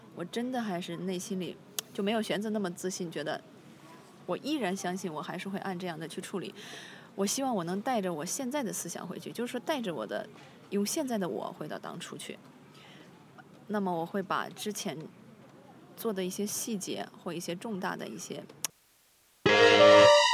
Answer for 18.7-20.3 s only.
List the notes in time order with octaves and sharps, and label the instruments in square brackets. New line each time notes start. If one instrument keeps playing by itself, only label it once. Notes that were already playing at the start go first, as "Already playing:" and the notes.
[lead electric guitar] G#4 C5 [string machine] A#4 F5 A#5
[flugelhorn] D5 [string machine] A#5 B5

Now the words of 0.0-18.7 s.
我真的还是内心里就没有玄子那么自信，觉得我依然相信我还是会按这样的去处理，我希望我能带着我现在的思想回去，就是说带着我的用现在的我回到当初去。那么我会把之前做的一些细节或一些重大的一些